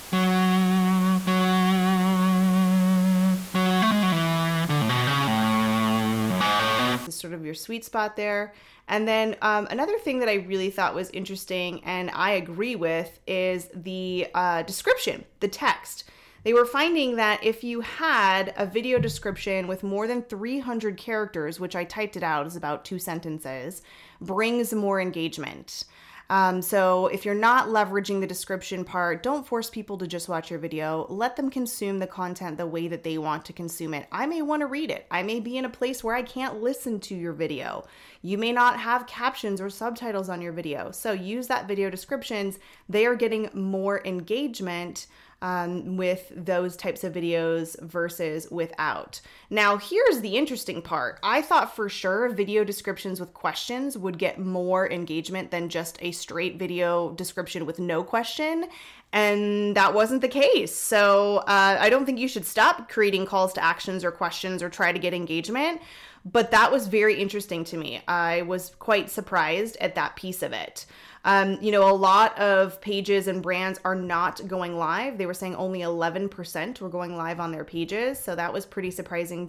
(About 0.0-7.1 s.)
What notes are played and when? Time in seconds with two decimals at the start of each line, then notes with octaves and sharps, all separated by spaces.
0.13 F#3
1.27 F#3
3.55 F#3
3.82 A3
3.92 G#3
4.03 F#3
4.12 E3
4.69 D3
4.82 A2
4.89 B2
5.07 C#3
5.27 A2
6.30 F#2
6.41 G#2
6.59 A2
6.79 B2